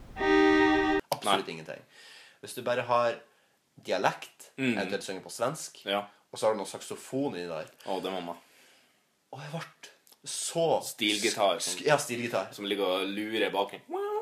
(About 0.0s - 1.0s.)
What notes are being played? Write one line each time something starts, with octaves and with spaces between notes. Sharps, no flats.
D#4 G4